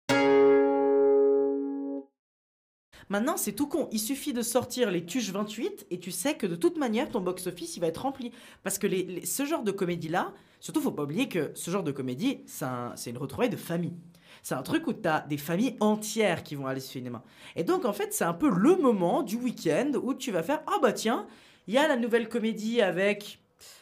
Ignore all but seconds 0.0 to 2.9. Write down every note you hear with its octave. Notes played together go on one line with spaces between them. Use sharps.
C#4 G#4 A#4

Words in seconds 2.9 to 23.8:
Maintenant, c'est tout con. Il suffit de sortir les tuches 28 et tu sais que de toute manière, ton box-office, il va être rempli. Parce que les, les- ce genre de comédie-là, surtout, faut pas oublier que ce genre de comédie, c'est un- c'est une retrouvaille de famille. C'est un truc où tu as des familles entières qui vont aller au cinéma. Et donc, en fait, c'est un peu le moment du week-end où tu vas faire Ah bah tiens, il y a la nouvelle comédie avec